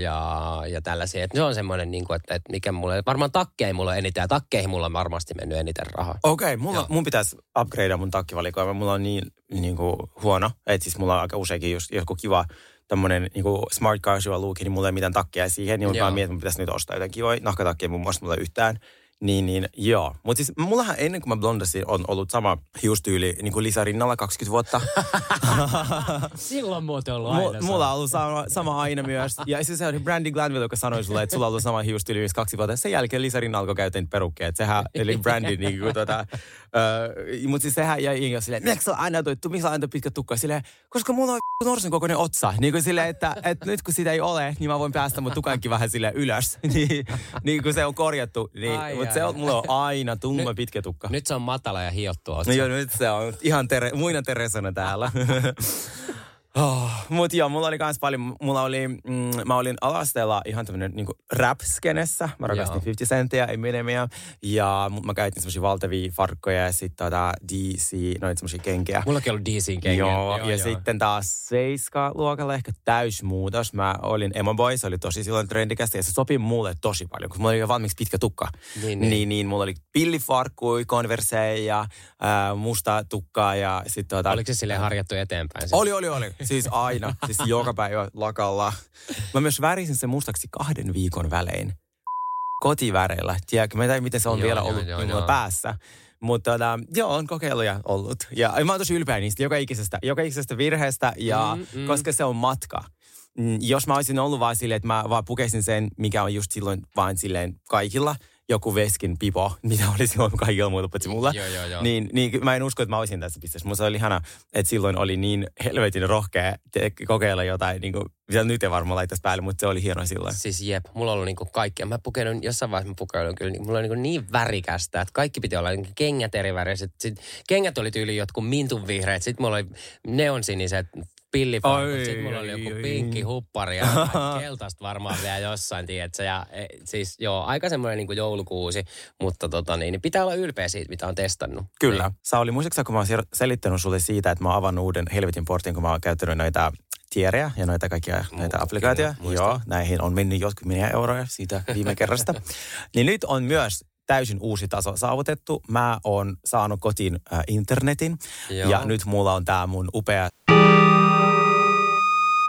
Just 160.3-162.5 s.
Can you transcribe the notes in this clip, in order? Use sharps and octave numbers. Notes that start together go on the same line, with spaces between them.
E3 G3 G4 G#4 A#4 D5 D#6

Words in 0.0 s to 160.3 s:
ja, ja tällaisia. Et se on semmoinen, niinku, että et mikä mulle, varmaan takkeihin mulla on eniten ja takkeihin mulla on varmasti mennyt eniten rahaa. Okei, okay, mun pitäisi upgradea mun takkivalikoima. Mulla on niin niinku, huono, että siis mulla on aika useinkin just joku kiva tämmöinen niinku smart casual look, niin mulla ei mitään takkeja siihen, niin mä mietin, että pitäisi nyt ostaa jotain kivoja nahkatakkeja muun muassa mulla yhtään Niin, niin, joo. Mutta siis mullahan ennen kuin mä blondasin on ollut sama hiustyyli niin kuin Lisa Rinnalla 20 vuotta. Silloin muuten ollut aina M- mulla on ollut sama, sama aina myös. Ja siis se oli Brandy Glanville, joka sanoi sulle, että sulla on ollut sama hiustyyli myös kaksi vuotta. Sen jälkeen Lisa Rinna alkoi käyttää niitä perukkeja. Sehän, eli Brandy niin kuin tota, uh, mutta siis sehän jäi Inga silleen, miksi on aina tuittu, miksi on aina pitkä tukka? Silleen, koska mulla on norsun kokoinen otsa. Niin kuin silleen, että, että nyt kun sitä ei ole, niin mä voin päästä mun tukankin vähän sille ylös. niin, niin kuin se on korjattu. Niin, Ai, ai, se on, mulla on aina tumma Nyt- pitkä tukka. Nyt se on matala ja hiottu No joo, nyt se on ihan tere, muina Teresana täällä. Oh, mut joo, mulla oli kans paljon, mulla oli, mm, mä olin alasteella ihan tämmönen niinku rap-skenessä. Mä rakastin Joo. 50 Centia, Eminemia. Ja mä käytin semmosia valtavia farkkoja ja sit tota DC, noita semmosia kenkiä. Mullakin on ollut DCin kengiä. Joo, ja sitten taas seiska-luokalla ehkä täysmuutos. Mä olin emo boy, se oli tosi silloin trendikästä ja se sopi mulle tosi paljon, kun mulla oli jo valmiiksi pitkä tukka. Niin, Niin, niin. niin, mulla oli pillifarkkui, konverseja, ää, musta tukkaa ja sitten tota... Oliko se silleen harjattu eteenpäin? Oli, oli, oli. Siis aina. Siis joka päivä lakalla. Mä myös värisin sen mustaksi kahden viikon välein. Kotiväreillä. Tiedätkö, mä en tiedä, miten se on Joo, vielä joo, ollut joo, joo. päässä. Mutta tota, joo, on kokeiluja ollut. Ja mä oon tosi ylpeä niistä joka ikisestä, joka ikisestä virheestä, ja, Mm, mm. koska se on matka. Mm, Jos mä olisin ollut vaan silleen, että mä vaan pukeisin sen, mikä on just silloin vaan silleen kaikilla, joku veskin pipo, mitä oli silloin kaikilla muilla paitsi mulla. Joo, joo, joo. Niin, niin mä en usko, että mä olisin tässä pisteessä. Musta oli ihana, että silloin oli niin helvetin rohkea te- kokeilla jotain, niin kuin, mitä nyt ei varmaan laittaisi päälle, mutta se oli hieno silloin. Siis jep, mulla on ollut niinku kaikkea. Mä pukeudun, jossain vaiheessa mä pukeudun kyllä, niin mulla on niinku niin värikästä, että kaikki piti olla niinku kengät eri väriset. Sit, kengät oli tyyli jotkut mintun vihreät, sitten mulla oli neonsiniset pillifarkut, sitten mulla oli joku oi, oi. pinkki huppari ja keltaista varmaan vielä jossain, tiedätkö? Ja e, siis joo, aika semmoinen niinku joulukuusi, mutta tota niin, niin pitää olla ylpeä siitä, mitä on testannut. Kyllä. Niin. Sauli, muistatko, kun mä oon sel- selittänyt sulle siitä, että mä oon avannut uuden helvetin portin, kun mä oon käyttänyt noita tierejä ja noita kaikkia näitä muistan. Joo, näihin on mennyt jotkut miljoonia euroja siitä viime kerrasta. niin nyt on myös täysin uusi taso saavutettu. Mä oon saanut kotiin äh, internetin Joo. ja nyt mulla on tää mun upea